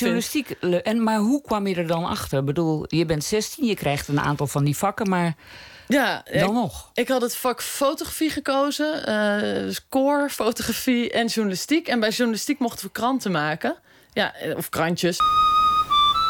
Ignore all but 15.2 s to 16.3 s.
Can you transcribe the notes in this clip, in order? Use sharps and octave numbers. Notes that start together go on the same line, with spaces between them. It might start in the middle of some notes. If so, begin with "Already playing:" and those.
Already playing: D#6
D6
E6